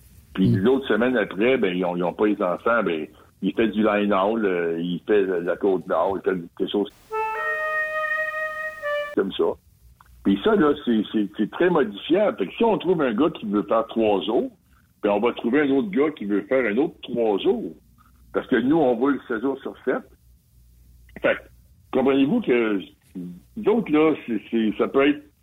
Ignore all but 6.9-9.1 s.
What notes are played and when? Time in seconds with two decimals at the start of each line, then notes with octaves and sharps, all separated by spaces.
7.11 A4
7.35 D#5
8.82 D5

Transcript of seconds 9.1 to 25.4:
comme ça. Puis ça, là, c'est très modifiable. Fait que si on trouve un gars qui veut faire trois jours, ben, on va trouver un autre gars qui veut faire un autre trois jours. Parce que nous, on le 16 jours sur 7. Fait comprenez-vous que d'autres, là, c'est, ça peut être